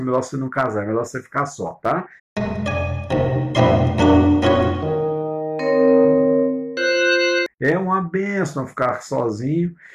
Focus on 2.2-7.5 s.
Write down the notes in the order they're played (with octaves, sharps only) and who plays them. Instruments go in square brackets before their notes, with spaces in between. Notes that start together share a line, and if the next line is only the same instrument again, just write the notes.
[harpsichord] G#3
D5 G#5
D#2 C3
A1 B3 C4 E4 D5 C6
E2 A#3 D4 F#4 D6
B3 C#4 F4 F#4 C#5
[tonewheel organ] D#3
[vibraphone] C4 A#4 C#5
[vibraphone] F4 [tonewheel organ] C5 F#6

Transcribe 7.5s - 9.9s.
É uma benção ficar sozinho